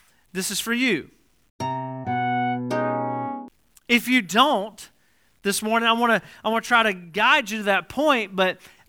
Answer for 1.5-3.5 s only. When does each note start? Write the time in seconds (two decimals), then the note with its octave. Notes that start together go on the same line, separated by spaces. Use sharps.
1.60 C3 A#5
2.06 B2 F#5
2.70 G#3 C#4 D#4 G4